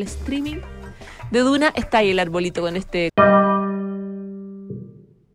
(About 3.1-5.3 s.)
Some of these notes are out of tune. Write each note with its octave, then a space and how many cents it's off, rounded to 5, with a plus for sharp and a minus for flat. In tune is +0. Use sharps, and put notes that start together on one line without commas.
G3 +0 D#5 -15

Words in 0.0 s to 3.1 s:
streaming. De Duna está ahí el arbolito con este